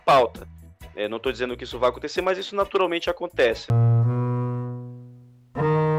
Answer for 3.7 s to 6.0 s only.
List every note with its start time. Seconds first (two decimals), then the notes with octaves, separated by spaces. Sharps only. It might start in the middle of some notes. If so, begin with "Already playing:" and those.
Already playing: A#2
4.07 B2
5.58 D#3